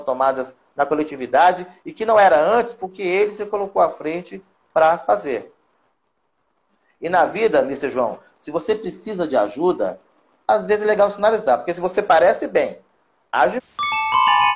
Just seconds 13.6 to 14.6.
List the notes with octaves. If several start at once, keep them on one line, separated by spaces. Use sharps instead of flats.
D6 C#7
A5 E7
B5 C6
G#5 A6 F7 F#7
C#7 D#7 F#7